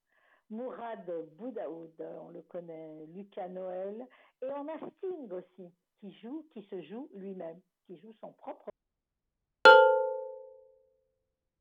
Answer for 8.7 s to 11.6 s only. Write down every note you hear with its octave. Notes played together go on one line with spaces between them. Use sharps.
A4 B4 C5 A5 F6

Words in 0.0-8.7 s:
Mourad Boudaoud, on le connaît, Lucas Noël, et on a Sting aussi, qui joue, qui se joue lui-même, qui joue son propre